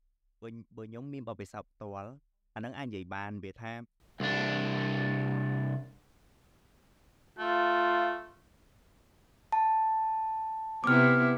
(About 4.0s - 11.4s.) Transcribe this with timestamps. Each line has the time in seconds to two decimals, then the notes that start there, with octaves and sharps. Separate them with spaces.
4.20 C2 D4
7.39 A3 F4
9.52 A5
10.84 C3 B3 E4 D6 F6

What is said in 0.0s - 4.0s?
វិញបើខ្ញុំមានបបិសោតផ្ទាល់អាហ្នឹងអាចនិយាយបានវាថា